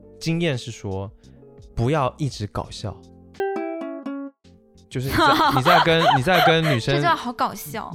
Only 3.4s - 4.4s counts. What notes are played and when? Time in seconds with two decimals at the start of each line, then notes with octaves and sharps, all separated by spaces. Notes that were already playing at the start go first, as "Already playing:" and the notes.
Already playing: G4
3.56 E4
3.81 C#4
4.06 C#4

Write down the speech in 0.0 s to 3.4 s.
经验是说，不要一直搞笑，